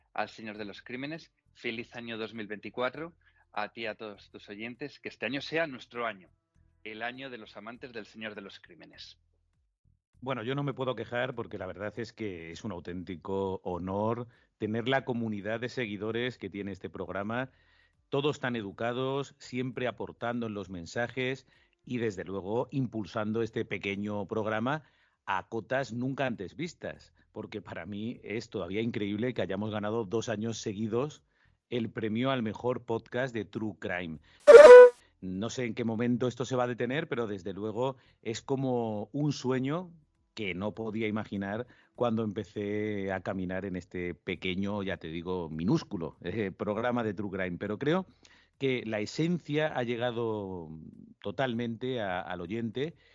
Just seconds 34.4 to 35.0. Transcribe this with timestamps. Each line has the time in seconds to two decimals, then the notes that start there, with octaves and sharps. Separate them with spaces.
34.48 D5
34.53 A#4
34.58 D5
34.63 D#5
34.68 B4